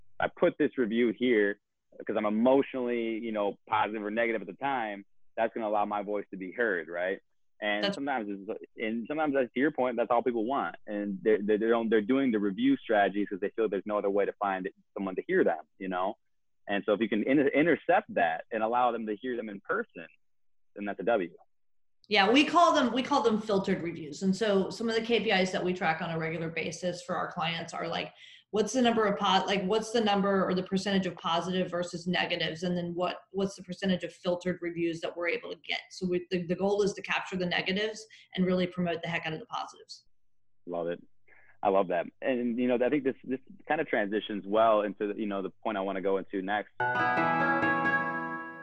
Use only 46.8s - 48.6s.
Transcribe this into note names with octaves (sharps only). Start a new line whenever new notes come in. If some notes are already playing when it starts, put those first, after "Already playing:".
Already playing: B2 F#5
B3 E4
E3 E5
C#4 E4
E3 C#5
E4 C#5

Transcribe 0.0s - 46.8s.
I put this review here, because I'm emotionally, you know, positive or negative at the time, that's going to allow my voice to be heard, right? And that's, sometimes, it's, and sometimes that's to your point, that's all people want, and they're they're they're doing the review strategies because they feel there's no other way to find someone to hear them, you know. And so if you can inter- intercept that and allow them to hear them in person, then that's a W. Yeah, we call them we call them filtered reviews. And so some of the KPIs that we track on a regular basis for our clients are like what's the number of pot like what's the number or the percentage of positive versus negatives and then what what's the percentage of filtered reviews that we're able to get. So we, the, the goal is to capture the negatives and really promote the heck out of the positives. Love it. I love that. And you know, I think this this kind of transitions well into you know the point I want to go into next.